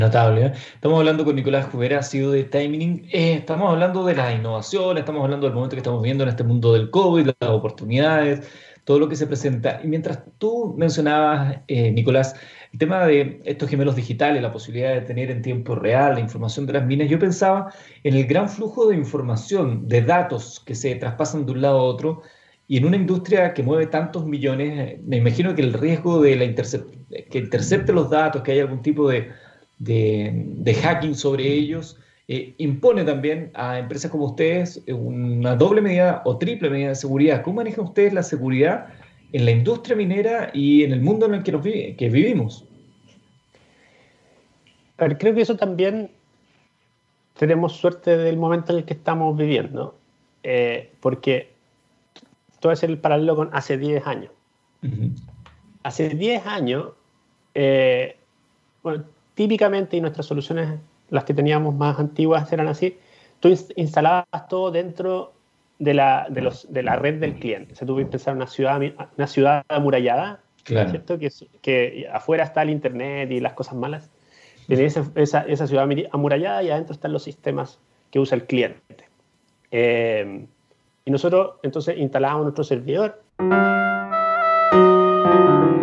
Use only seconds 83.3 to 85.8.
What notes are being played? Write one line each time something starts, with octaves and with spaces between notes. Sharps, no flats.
F#3
G3 F5
E5
F5
E5
F#3 D#5
F3
F#3
D3
E3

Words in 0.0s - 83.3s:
notable. ¿eh? Estamos hablando con Nicolás Jubera, sido de Timing. Eh, estamos hablando de la innovación, estamos hablando del momento que estamos viviendo en este mundo del COVID, las oportunidades, todo lo que se presenta. Y mientras tú mencionabas, eh, Nicolás, el tema de estos gemelos digitales, la posibilidad de tener en tiempo real la información de las minas, yo pensaba en el gran flujo de información, de datos que se traspasan de un lado a otro y en una industria que mueve tantos millones, me imagino que el riesgo de la que intercepte los datos, que haya algún tipo de, hacking sobre ellos, eh, impone también a empresas como ustedes una doble medida o triple medida de seguridad. ¿Cómo manejan ustedes la seguridad en la industria minera y en el mundo en el que, nos que vivimos? Creo que eso también tenemos suerte del momento en el que estamos viviendo. eh, porque todo es el paralelo con hace 10 años. Hace 10 años, eh, bueno, típicamente, y nuestras soluciones, las que teníamos más antiguas, eran así, tú instalabas todo dentro de la, de, los, de la red del cliente. O sea, tú pensar una ciudad, una ciudad amurallada, ¿cierto? Que, que afuera está el Internet y las cosas malas. Tienes esa, esa, ciudad amurallada y adentro están los sistemas que usa el cliente. Eh, y nosotros entonces instalábamos nuestro servidor,